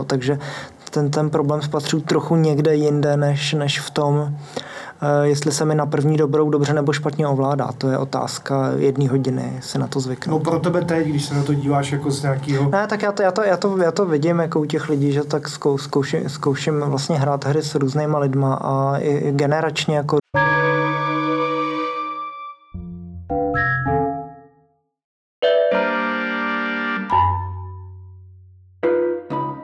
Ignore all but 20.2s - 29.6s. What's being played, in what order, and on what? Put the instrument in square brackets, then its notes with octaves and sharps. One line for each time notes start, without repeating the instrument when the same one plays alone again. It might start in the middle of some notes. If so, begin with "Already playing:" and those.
[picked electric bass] D3 [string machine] D#4 B4 C#6 [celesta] C#5 A#5 G#6 [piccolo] D6
[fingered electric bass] F2
[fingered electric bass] D2 D4 [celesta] B4 F5 G5
[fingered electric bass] F2 C3 [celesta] E6 G#6 A#6
[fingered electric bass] D#3 C4 C#4 [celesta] A4 F5 G#5
[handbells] B4 D5 E5
[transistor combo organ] G3 A#3 D4 [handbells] C5 A#5
[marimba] F#2 G#5 B5
[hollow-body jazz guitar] D#4 F4 B4
C#2 D#4 B5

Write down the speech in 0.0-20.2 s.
Takže ten, ten problém spatřuju trochu někde jinde, než, než v tom, eh, jestli se mi na první dobrou dobře nebo špatně ovládá. To je otázka jedné hodiny, se na to zvyknout. No pro tebe teď, když se na to díváš jako z nějakého... Ne, tak já to, já to, já to, já to vidím jako u těch lidí, že tak zkou, zkouším, zkouším vlastně hrát hry s různýma lidma a i generačně jako